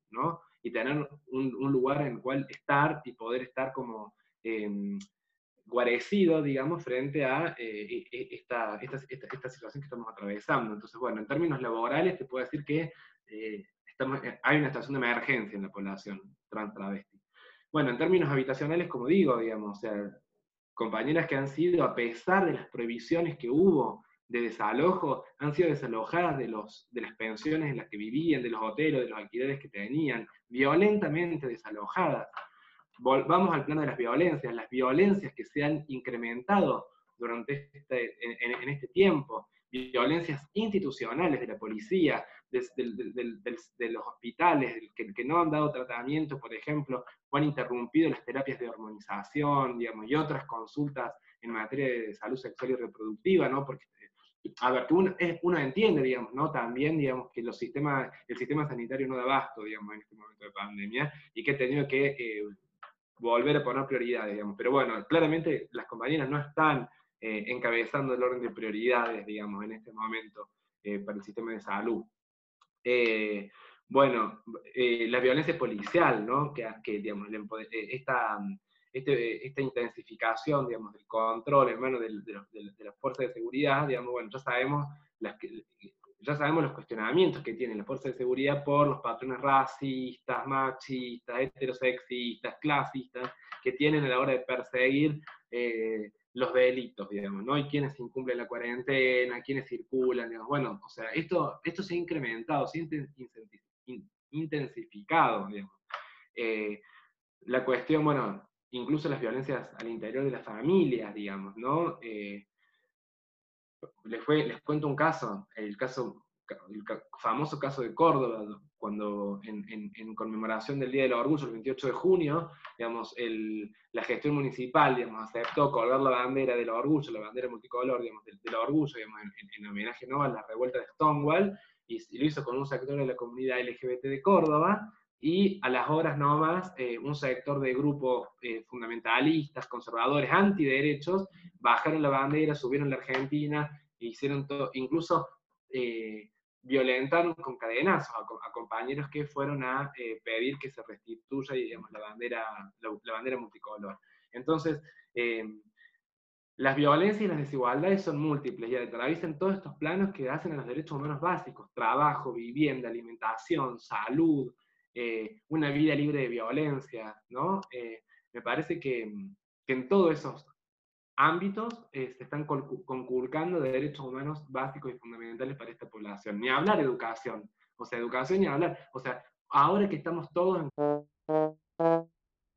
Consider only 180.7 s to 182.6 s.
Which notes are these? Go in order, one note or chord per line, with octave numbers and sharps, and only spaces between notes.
D3
D#3
E3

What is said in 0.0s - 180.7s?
¿no? Y tener un, lugar en el cual estar y poder estar como guarecido, digamos, frente a eh, e, e, esta, esta, esta, situación que estamos atravesando. Entonces, bueno, en términos laborales te puedo decir que eh, estamos, eh, hay una situación de emergencia en la población trans travesti. Bueno, en términos habitacionales, como digo, digamos, o sea, compañeras que han sido, a pesar de las prohibiciones que hubo de desalojo, han sido desalojadas de, los, de las pensiones en las que vivían, de los hoteles, de los alquileres que tenían, violentamente desalojadas volvamos al plano de las violencias, las violencias que se han incrementado durante este, en, este tiempo, violencias institucionales de la policía, de, los hospitales, que, no han dado tratamiento, por ejemplo, o han interrumpido las terapias de hormonización, digamos, y otras consultas en materia de salud sexual y reproductiva, ¿no? Porque a ver, uno, uno, entiende, digamos, ¿no? También, digamos, que los sistemas, el sistema sanitario no da abasto, digamos, en este momento de pandemia, y que ha tenido que eh, volver a poner prioridades, digamos. Pero bueno, claramente las compañeras no están eh, encabezando el orden de prioridades, digamos, en este momento eh, para el sistema de salud. bueno, la violencia policial, ¿no? Que, que digamos, esta este, esta intensificación, digamos, del control en manos de, las fuerzas de seguridad, digamos, bueno, ya sabemos, las ya sabemos los cuestionamientos que tienen las fuerzas de seguridad por los patrones racistas, machistas, heterosexistas, clasistas, que tienen a la hora de perseguir eh, los delitos, digamos, ¿no? Y quienes incumplen la cuarentena, quienes circulan, bueno, o sea, esto, esto se ha incrementado, se ha intensificado, digamos. Eh, la cuestión, bueno, incluso las violencias al interior de las familias, digamos, ¿no? Eh, les, fue, les cuento un caso, el caso el famoso caso de Córdoba, cuando en, conmemoración del Día del Orgullo, el 28 de junio, digamos, el, la gestión municipal, digamos, aceptó colgar la bandera del orgullo, la bandera multicolor, digamos, del, orgullo, digamos, en, homenaje ¿no? a la revuelta de Stonewall, y, y, lo hizo con un sector de la comunidad LGBT de Córdoba, y a las horas nomás eh, un sector de grupos eh, fundamentalistas, conservadores, antiderechos, bajaron la bandera, subieron la Argentina, e hicieron todo, incluso eh, violentaron con cadenazos a, compañeros que fueron a pedir que se restituya digamos, la, bandera, la, bandera multicolor. Entonces, las violencias y las desigualdades son múltiples y atraviesan todos estos planos que hacen a los derechos humanos básicos, trabajo, vivienda, alimentación, salud, eh, una vida libre de violencia, ¿no? Eh, me parece que, en todos esos ámbitos eh, se están conculcando de derechos humanos básicos y fundamentales para esta población. Ni hablar educación, o sea, educación ni hablar, o sea, ahora que estamos todos en